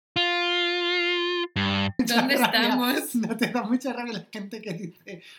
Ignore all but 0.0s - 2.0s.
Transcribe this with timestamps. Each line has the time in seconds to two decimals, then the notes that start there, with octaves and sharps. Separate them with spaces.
0.16 F4
1.56 G2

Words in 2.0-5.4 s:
mucha ¿Dónde rabia. estamos? No te da mucha rabia la gente que dice